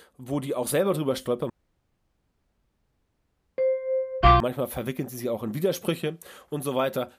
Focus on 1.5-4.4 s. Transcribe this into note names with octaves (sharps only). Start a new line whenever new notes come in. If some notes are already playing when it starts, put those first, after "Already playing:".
C5
B1 F4 D6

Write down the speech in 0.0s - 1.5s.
wo die auch selber drüber stolpern.